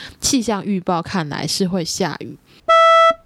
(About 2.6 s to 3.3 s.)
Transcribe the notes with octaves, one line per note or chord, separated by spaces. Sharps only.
E5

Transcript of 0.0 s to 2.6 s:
气象预报看来是会下雨，